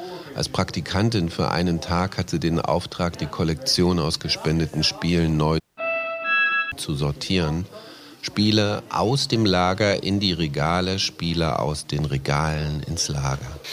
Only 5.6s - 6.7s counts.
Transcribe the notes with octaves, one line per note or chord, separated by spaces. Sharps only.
E5
E6 G#6